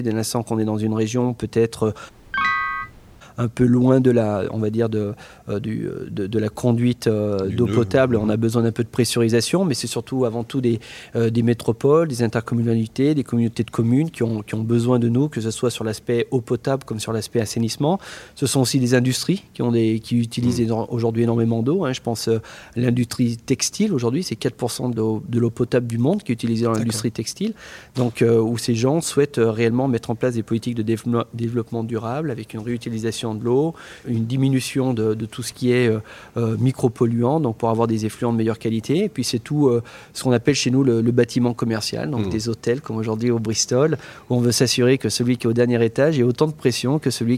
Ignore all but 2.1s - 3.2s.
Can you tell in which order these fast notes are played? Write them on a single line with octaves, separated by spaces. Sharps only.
G6 C#6 D#6 B6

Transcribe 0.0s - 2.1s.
dès l'instant qu'on est dans une région peut-être